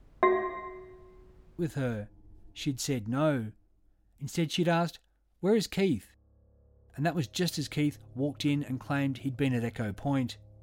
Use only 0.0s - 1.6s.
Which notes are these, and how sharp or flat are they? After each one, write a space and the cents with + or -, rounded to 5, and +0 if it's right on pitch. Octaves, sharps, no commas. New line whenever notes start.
F#4 +0 E5 +40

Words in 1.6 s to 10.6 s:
with her. She'd said no. Instead, she'd asked, Where is Keith? And that was just as Keith walked in and claimed he'd been at Echo Point.